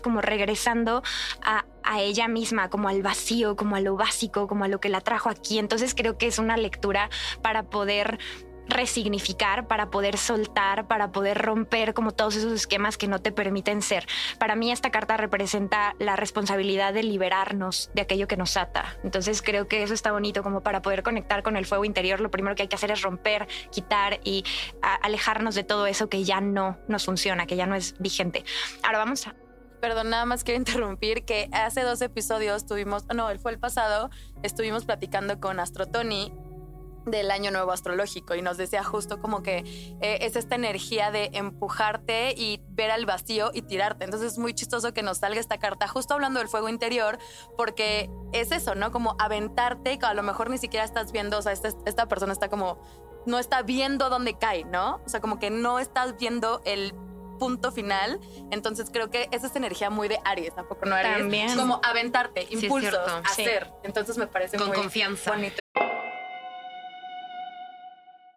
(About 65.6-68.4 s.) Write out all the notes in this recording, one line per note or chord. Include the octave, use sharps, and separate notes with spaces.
C5 F5 F#5 G#5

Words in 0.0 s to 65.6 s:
como regresando a, a ella misma, como al vacío, como a lo básico, como a lo que la trajo aquí. Entonces creo que es una lectura para poder resignificar, para poder soltar, para poder romper como todos esos esquemas que no te permiten ser. Para mí esta carta representa la responsabilidad de liberarnos de aquello que nos ata. Entonces creo que eso está bonito como para poder conectar con el fuego interior. Lo primero que hay que hacer es romper, quitar y alejarnos de todo eso que ya no nos funciona, que ya no es vigente. Ahora vamos a perdón, nada más quiero interrumpir que hace dos episodios tuvimos, no, él fue el pasado, estuvimos platicando con Astro Tony del año nuevo astrológico y nos decía justo como que eh, es esta energía de empujarte y ver al vacío y tirarte. Entonces es muy chistoso que nos salga esta carta justo hablando del fuego interior porque es eso, ¿no? Como aventarte, que a lo mejor ni siquiera estás viendo, o sea, esta, esta persona está como, no está viendo dónde cae, ¿no? O sea, como que no estás viendo el punto final. Entonces creo que esa es energía muy de Aries, tampoco no Aries. También. Como aventarte, impulsos, hacer. Entonces me parece Con confianza. bonito.